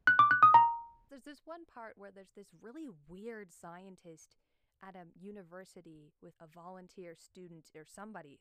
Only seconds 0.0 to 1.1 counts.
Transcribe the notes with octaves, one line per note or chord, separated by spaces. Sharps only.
F#6
D6
F#6
D#6
A#5